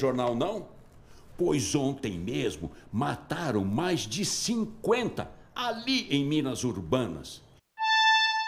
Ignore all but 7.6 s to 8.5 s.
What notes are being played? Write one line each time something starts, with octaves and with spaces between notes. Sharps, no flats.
A5